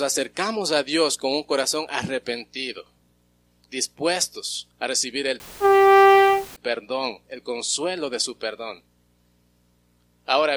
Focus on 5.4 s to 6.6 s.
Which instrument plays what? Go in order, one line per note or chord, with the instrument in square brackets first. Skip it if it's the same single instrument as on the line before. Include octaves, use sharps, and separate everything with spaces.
[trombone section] G4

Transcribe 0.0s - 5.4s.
acercamos a Dios con un corazón arrepentido, dispuestos a recibir el